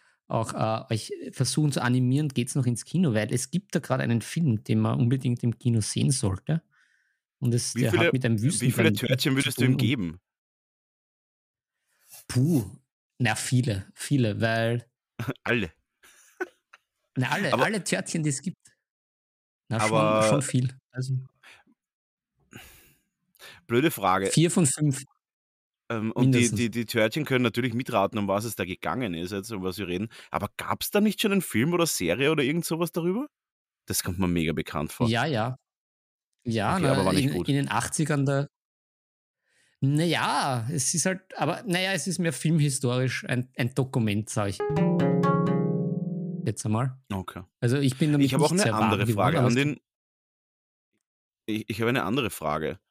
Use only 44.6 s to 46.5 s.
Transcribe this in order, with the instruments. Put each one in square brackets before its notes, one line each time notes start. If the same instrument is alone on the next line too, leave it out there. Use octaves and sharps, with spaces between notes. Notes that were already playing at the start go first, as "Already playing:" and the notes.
Already playing: [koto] G#4
[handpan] D#3
[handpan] F3 [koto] G3
[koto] C#3
[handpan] F3
[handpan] D#3 [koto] C#4
[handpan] F3
[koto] C#3 [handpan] G3